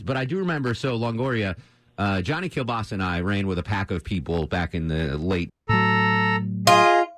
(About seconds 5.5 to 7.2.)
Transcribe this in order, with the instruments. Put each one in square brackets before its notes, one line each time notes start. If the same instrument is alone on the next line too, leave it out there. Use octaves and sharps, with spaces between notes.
[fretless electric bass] A2 F#3 [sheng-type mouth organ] A4 A#5 E6
[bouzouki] F4 [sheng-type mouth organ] G#4 D#5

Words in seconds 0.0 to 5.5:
But I do remember. So Longoria, uh, Johnny Kielbasa and I ran with a pack of people back in the late